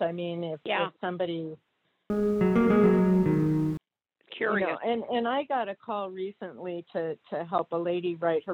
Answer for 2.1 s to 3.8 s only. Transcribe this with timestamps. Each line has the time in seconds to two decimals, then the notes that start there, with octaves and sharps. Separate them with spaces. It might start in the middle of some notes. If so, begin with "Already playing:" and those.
Already playing: G#3
2.41 F#3
2.56 A#3
2.70 G#3
2.84 F#3
3.26 D#3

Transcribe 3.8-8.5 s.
you Curious. know, and and I got a call recently to to help a lady write her